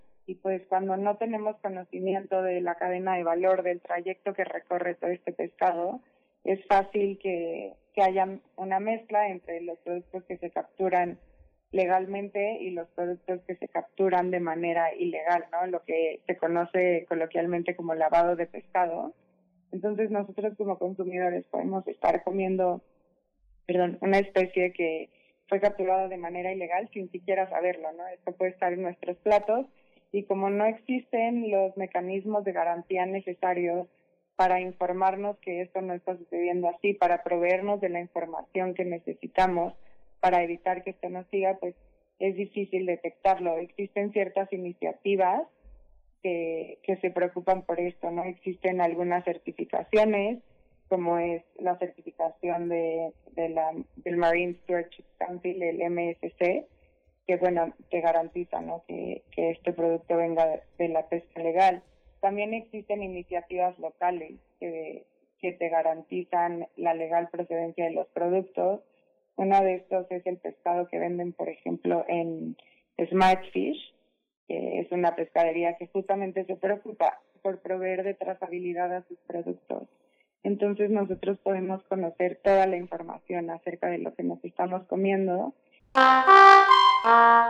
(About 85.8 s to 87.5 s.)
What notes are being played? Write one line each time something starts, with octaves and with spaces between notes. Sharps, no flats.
C4
G4
C6
A#3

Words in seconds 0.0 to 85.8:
y pues cuando no tenemos conocimiento de la cadena de valor del trayecto que recorre todo este pescado, es fácil que, que haya una mezcla entre los productos que se capturan legalmente y los productos que se capturan de manera ilegal, ¿no? Lo que se conoce coloquialmente como lavado de pescado. Entonces nosotros como consumidores podemos estar comiendo, perdón, una especie que fue capturada de manera ilegal sin siquiera saberlo, ¿no? Esto puede estar en nuestros platos y como no existen los mecanismos de garantía necesarios para informarnos que esto no está sucediendo así, para proveernos de la información que necesitamos para evitar que esto nos siga, pues es difícil detectarlo. Existen ciertas iniciativas que, que se preocupan por esto, ¿no? Existen algunas certificaciones, como es la certificación de, de la, del Marine Stewardship Council, el MSC, que bueno, te garantiza ¿no? que, que este producto venga de, la pesca legal. También existen iniciativas locales que, que te garantizan la legal procedencia de los productos. Uno de estos es el pescado que venden, por ejemplo, en Smartfish, que es una pescadería que justamente se preocupa por proveer de trazabilidad a sus productos. Entonces nosotros podemos conocer toda la información acerca de lo que nos estamos comiendo